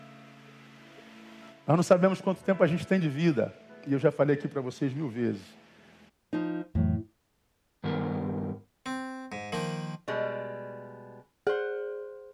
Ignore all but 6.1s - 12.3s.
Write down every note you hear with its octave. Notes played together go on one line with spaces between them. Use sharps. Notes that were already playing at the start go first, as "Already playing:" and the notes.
F3 D#4
F2 A2 E3 F#3
G2 D#3 B3 A#4
C4
G#2
D#3 F3 A#3
B2 G3 G#3
G#4 C5 F#5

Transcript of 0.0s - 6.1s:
Nós não sabemos quanto tempo a gente tem de vida. E eu já falei aqui para vocês mil vezes.